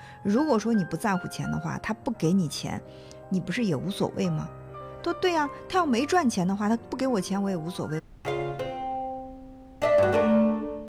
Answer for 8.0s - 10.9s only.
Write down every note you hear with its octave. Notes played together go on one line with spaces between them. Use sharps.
C#3 F4 F5
C4
D4 D#5 E5
G2 F#4
A3 D4 A#4